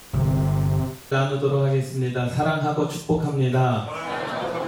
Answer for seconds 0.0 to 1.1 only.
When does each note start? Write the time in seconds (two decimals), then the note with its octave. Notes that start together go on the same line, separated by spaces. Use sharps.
0.13 G1 C3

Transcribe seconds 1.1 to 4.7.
나누도록 하겠습니다. 사랑하고 축복합니다.